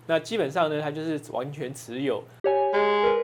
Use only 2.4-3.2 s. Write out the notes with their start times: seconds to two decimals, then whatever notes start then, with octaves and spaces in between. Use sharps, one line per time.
2.44 G4 C#5 G#5
2.73 G#3
3.03 A#4 B4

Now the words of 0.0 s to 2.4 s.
那基本上呢，它就是完全持有